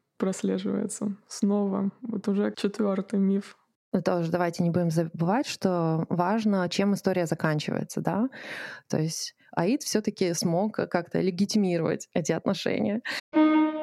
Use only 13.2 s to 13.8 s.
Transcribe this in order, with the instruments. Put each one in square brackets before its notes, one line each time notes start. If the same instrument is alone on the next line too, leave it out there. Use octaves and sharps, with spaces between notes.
[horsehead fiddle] D#4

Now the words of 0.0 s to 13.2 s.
прослеживается снова. Вот уже четвертый миф но тоже давайте не будем забывать, что важно, чем история заканчивается, да. То есть Аид все-таки смог как-то легитимировать эти отношения.